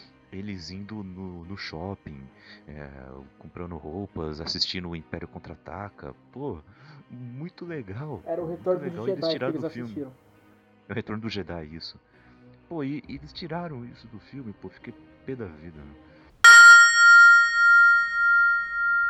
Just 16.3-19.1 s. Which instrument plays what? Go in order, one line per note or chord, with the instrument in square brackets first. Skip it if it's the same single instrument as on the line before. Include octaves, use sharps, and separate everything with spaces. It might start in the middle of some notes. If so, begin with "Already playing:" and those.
[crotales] F6 A#6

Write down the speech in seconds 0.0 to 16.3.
Eles indo no, no shopping, é, comprando roupas, assistindo o Império Contra-Ataca. Pô, muito legal. Era o retorno do Jedi eles que eles assistiram. É o retorno do Jedi, isso. Pô, e, e eles tiraram isso do filme, pô, fiquei pé da vida. Né?